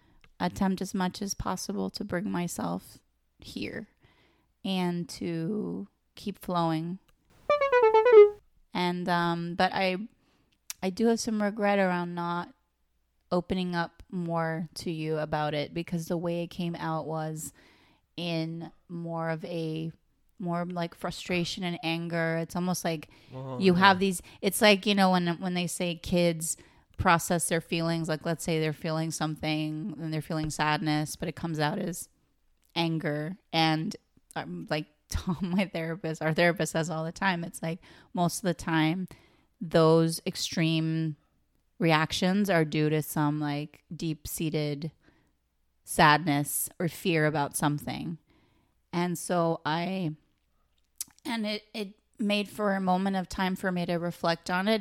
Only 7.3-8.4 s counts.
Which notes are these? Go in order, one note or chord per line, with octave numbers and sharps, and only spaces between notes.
D5
C#5
B4
A4
A4
B4
A4
G#4